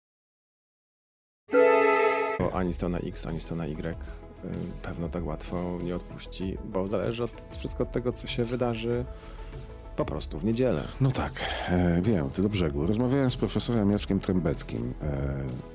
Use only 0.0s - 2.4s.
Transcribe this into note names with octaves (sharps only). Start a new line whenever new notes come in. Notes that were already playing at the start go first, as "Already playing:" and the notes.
C#4 G#4 A4 B4 E5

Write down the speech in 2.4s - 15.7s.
Bo ani strona X, ani strona Y y, pewno tak łatwo nie odpuści, bo zależy od, wszystko od tego, co się wydarzy po prostu w niedzielę. No tak, e, wiem, co do brzegu. Rozmawiałem z profesorem Jackiem Trębeckim, e,